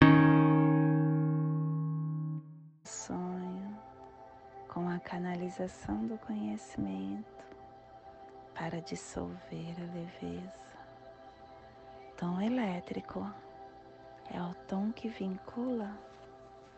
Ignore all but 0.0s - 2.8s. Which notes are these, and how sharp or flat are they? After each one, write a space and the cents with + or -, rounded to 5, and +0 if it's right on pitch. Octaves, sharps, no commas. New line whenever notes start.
D#3 +0 C#4 +0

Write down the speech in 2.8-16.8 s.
sonho com a canalização do conhecimento para dissolver a leveza. Tom elétrico é o tom que vincula,